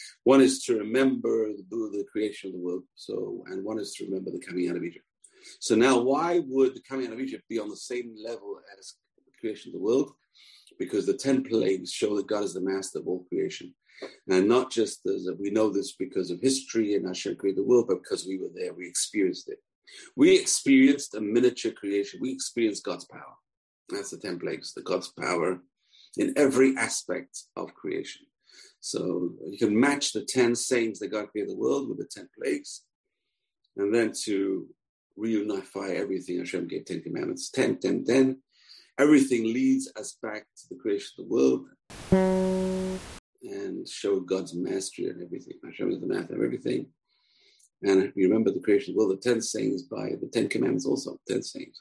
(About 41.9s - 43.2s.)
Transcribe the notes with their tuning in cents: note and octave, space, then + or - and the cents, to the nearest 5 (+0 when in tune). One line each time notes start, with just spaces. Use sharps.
F#3 +20